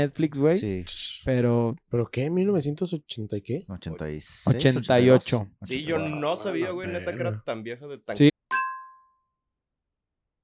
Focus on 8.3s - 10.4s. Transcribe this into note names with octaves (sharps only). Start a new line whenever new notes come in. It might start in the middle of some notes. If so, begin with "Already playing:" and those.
C6 G6 G#6 E7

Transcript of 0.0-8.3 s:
Netflix, güey. Sí, Pero ¿Pero qué? ¿1980 y qué? 86. 88. Sí, yo no sabía, güey, neta que era tan vieja, de tan Sí.